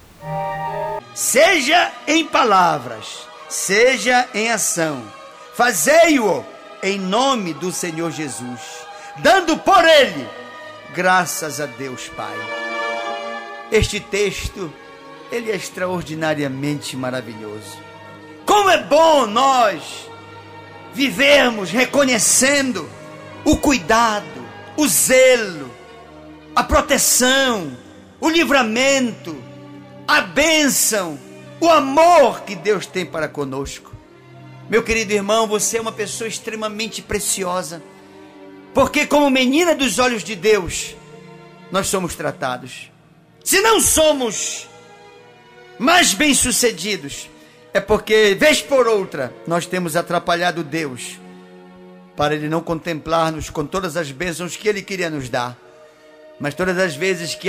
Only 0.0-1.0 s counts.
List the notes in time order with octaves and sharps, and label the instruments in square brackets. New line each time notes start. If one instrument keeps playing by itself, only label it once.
[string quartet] D#3 G4 [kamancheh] D5 A#5
[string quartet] G#4 D#5 A5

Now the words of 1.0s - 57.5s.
seja em palavras, seja em ação, fazei-o em nome do Senhor Jesus, dando por ele graças a Deus Pai. Este texto, ele é extraordinariamente maravilhoso. Como é bom nós vivermos reconhecendo o cuidado, o zelo, a proteção, o livramento, a bênção, o amor que Deus tem para conosco. Meu querido irmão, você é uma pessoa extremamente preciosa. Porque, como menina dos olhos de Deus, nós somos tratados. Se não somos mais bem-sucedidos, é porque, vez por outra, nós temos atrapalhado Deus para Ele não contemplar-nos com todas as bênçãos que Ele queria nos dar. Mas todas as vezes que